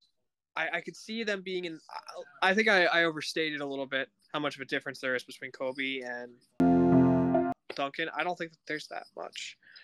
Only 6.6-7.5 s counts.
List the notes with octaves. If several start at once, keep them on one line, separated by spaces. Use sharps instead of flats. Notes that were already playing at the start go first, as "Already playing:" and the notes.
Already playing: F2 C3 F4
C3
F4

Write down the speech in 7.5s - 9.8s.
Duncan. I don't think that there's that much.